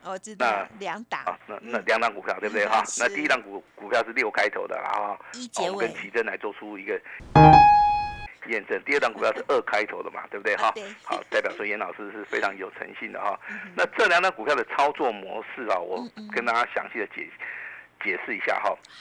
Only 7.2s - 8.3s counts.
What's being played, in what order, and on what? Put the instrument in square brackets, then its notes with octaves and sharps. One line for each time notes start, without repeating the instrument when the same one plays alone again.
[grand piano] D#3 G#5
G5
G#5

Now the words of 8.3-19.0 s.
验证。第二档股票是 二开头的嘛，对不对哈？好，代表说严老师是非常有诚信的哈。那这两档股票的操作模式啊，我跟大家详细的解解释一下哈。